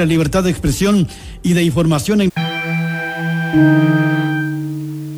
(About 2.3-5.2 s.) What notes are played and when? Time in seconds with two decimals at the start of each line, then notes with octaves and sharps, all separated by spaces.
2.36 E3 G5
3.53 D3 D#4